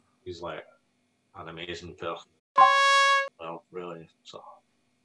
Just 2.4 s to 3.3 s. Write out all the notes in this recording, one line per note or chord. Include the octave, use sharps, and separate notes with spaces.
C#5 G5 C6